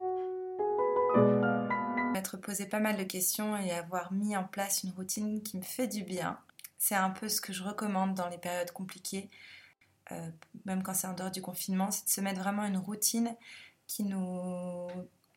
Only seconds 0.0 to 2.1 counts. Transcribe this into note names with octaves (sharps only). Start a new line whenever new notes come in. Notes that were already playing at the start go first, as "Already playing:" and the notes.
Already playing: F#4 F#5
G#4 G#5
B4 B5
B4 B5
D#6
B2 G#3 B3 D5 D6
F5 F6
B5 B6
B5 B6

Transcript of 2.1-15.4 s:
être posé pas mal de questions et avoir mis en place une routine qui me fait du bien, c'est un peu ce que je recommande dans les périodes compliquées euh, même quand c'est en dehors du confinement, c'est de se mettre vraiment une routine qui nous